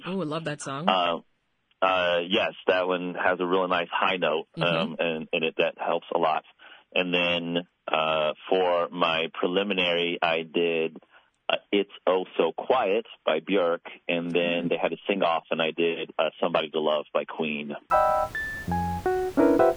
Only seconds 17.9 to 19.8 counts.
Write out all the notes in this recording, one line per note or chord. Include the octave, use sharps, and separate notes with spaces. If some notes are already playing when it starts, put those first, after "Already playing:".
D5 D#5 F#5 G5 B5 E6
A6
F2 G#5
F#4
C#4 D4 E4 A#4 B4
F4 G4 B4 C5 E5 F#5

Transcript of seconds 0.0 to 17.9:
Oh, I love that song. Uh, uh, yes, that one has a really nice high note, mm-hmm. um, mm-hmm. and, and it, that helps a lot. And then, uh, for my preliminary, I did, uh, It's Oh So Quiet by Björk, and then they had a sing off, and I did, uh, Somebody to Love by Queen.